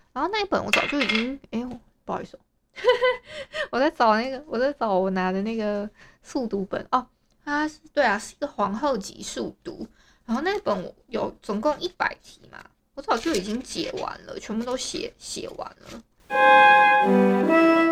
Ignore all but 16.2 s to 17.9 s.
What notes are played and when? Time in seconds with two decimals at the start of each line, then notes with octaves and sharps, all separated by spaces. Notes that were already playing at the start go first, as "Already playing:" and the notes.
16.34 C5 G#5
17.02 G3 B3
17.47 E4 E5